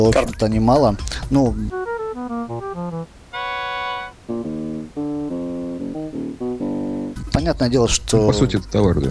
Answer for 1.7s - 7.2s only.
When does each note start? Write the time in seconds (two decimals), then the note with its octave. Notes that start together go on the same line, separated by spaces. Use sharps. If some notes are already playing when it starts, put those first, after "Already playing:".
1.71 F#4
1.86 A#4
1.98 A4
2.15 B3
2.29 A#3
2.49 A#2
2.60 G4
2.74 F3
2.91 E3
3.34 B4 C#5 F#5
4.28 A#2
4.44 D#2
4.96 D3
5.30 F2
5.79 F#1
5.94 D#3
6.13 D#1
6.40 B2
6.59 G1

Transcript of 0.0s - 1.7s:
в общем-то, немало. Ну,